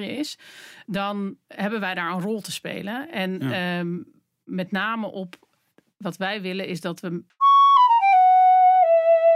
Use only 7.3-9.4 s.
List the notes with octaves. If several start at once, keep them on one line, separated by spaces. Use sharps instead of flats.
C#6
B5
A#5
G5
F#5
E5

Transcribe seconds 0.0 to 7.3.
je is, dan hebben wij daar een rol te spelen. En ja. um, met name op wat wij willen is dat we